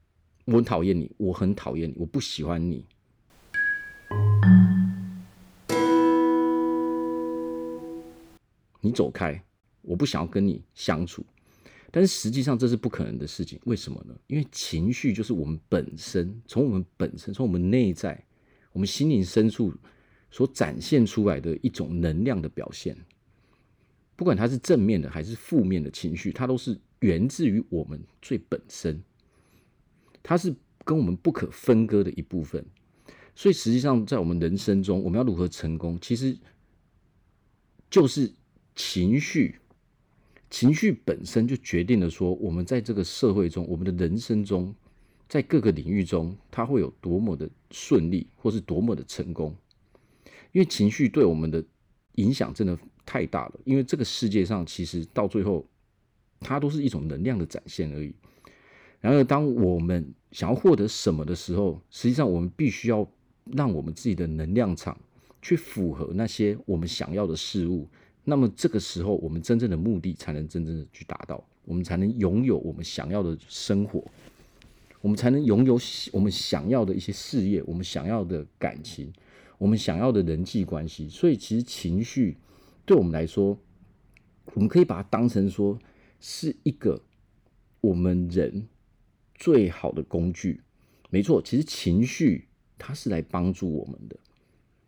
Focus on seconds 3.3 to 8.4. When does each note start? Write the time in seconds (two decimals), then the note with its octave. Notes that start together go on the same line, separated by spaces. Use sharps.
3.54 G#6
4.11 G#2
4.43 F#3
5.69 E3 B3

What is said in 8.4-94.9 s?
你走开，我不想要跟你相处。”但是实际上这是不可能的事情。为什么呢？因为情绪就是我们本身，从我们本身，从我们内在，我们心灵深处。所展现出来的一种能量的表现，不管它是正面的还是负面的情绪，它都是源自于我们最本身，它是跟我们不可分割的一部分。所以实际上，在我们人生中，我们要如何成功，其实就是情绪，情绪本身就决定了说，我们在这个社会中，我们的人生中，在各个领域中，它会有多么的顺利，或是多么的成功。因为情绪对我们的影响真的太大了。因为这个世界上其实到最后，它都是一种能量的展现而已。然而，当我们想要获得什么的时候，实际上我们必须要让我们自己的能量场去符合那些我们想要的事物。那么，这个时候我们真正的目的才能真正的去达到，我们才能拥有我们想要的生活，我们才能拥有我们想要的一些事业，我们想要的感情。我们想要的人际关系，所以其实情绪对我们来说，我们可以把它当成说是一个我们人最好的工具。没错，其实情绪它是来帮助我们的，